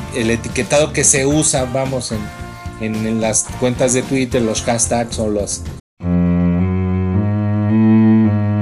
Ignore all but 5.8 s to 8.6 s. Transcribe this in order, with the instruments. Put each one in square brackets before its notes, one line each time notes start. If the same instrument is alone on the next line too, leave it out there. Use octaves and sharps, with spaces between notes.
[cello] F2
F#2
G#2
A2
G#2